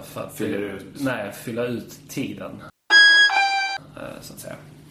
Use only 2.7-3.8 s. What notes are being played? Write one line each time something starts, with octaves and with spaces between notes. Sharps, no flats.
G#6
G5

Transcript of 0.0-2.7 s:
För att Fyller ut. Nej, fylla ut tiden.